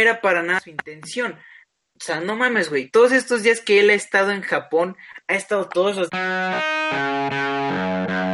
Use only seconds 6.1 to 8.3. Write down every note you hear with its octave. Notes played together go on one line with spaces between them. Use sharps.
F#3
D#4
C#3
C#3
F#2
F#2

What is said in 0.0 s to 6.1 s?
era para nada su intención. O sea, no mames, güey. Todos estos días que él ha estado en Japón, ha estado todos los